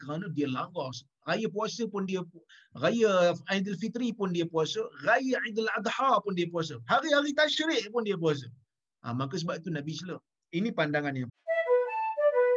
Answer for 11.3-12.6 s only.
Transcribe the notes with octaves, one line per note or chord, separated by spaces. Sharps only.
E5
B4
A5
D5
B4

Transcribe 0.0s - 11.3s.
kerana dia langgar. Raya puasa pun dia, raya Aidil Fitri pun dia puasa, raya Aidil Adha pun dia puasa, hari-hari tasyrik pun dia puasa. Ha, maka sebab itu Nabi sela. Ini pandangan yang